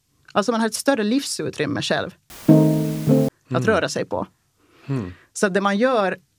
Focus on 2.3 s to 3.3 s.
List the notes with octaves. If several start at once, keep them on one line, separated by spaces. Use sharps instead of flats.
D#3 A3 C4 D#4
D3 A3 C4